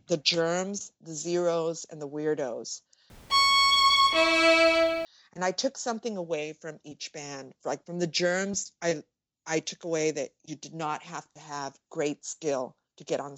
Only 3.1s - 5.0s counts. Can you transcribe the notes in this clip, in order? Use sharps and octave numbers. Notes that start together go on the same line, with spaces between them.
C#6
E4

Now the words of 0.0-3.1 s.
The germs, the zeros, and the weirdos.